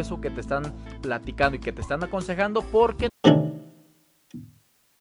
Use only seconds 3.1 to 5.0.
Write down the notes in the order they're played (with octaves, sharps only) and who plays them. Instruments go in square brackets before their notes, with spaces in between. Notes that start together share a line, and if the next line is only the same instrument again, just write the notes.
[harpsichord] A2 C3 D#3 E3 D4 E4